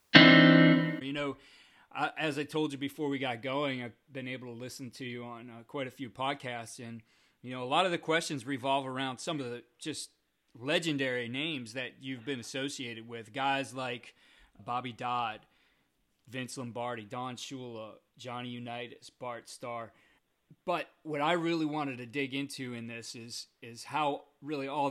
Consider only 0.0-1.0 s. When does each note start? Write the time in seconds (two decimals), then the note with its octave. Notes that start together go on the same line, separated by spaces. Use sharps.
0.15 E3 C4 D4 D#4